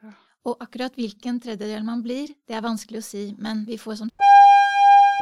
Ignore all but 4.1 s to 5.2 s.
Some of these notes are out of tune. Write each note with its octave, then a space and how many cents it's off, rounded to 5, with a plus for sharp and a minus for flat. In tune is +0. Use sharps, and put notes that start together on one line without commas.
G5 +40